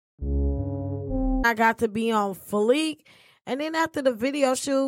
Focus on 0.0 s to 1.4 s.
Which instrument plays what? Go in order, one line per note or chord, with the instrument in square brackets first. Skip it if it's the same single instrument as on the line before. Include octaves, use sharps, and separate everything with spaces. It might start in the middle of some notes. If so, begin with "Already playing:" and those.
[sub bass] C#2 [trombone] C#3
[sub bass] G2
[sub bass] D#1 [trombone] C4